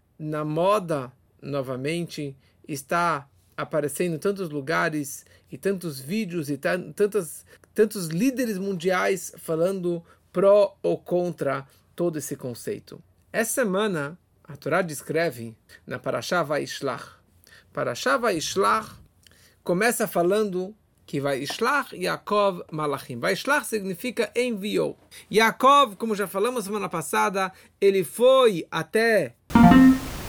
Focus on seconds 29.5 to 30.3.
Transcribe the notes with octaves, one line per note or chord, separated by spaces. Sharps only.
A#3
F3
C4